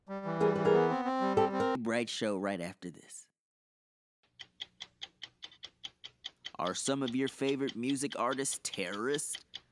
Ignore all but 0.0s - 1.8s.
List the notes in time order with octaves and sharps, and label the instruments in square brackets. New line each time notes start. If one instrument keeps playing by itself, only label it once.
[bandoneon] G3
E3
[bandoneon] G3 [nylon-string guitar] G#4 A#4
[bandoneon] E3 [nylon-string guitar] B4
[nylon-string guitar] G#4 A#4
[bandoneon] B3
C4
C4
G3
[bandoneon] C4 [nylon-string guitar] G4 A4
[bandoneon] C4
[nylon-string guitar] A#4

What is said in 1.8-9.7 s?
Bright Show right after this. Are some of your favorite music artists terrorists?